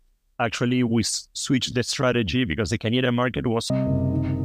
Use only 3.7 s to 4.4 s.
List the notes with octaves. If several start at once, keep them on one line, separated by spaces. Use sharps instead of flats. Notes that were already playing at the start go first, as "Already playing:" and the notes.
Already playing: C3 G3 D#5
F#1
D#3